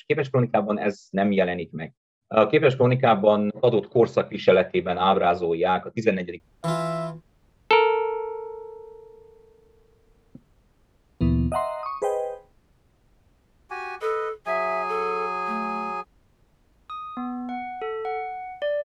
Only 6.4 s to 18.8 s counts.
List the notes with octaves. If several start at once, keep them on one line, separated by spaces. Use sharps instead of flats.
E3 F4 E5
A4 A#4
D2 A#2 E3 B3
D#5 E5 F#5 A#5 C6
C#6 D#6
G#4 B4 C5 D#5 G5
F#4 G4 G#5
A4 B4 D#5
F#3 G#4 E5 G#5
A4
A3
D#6
B3
F#5
A4
F#5
D5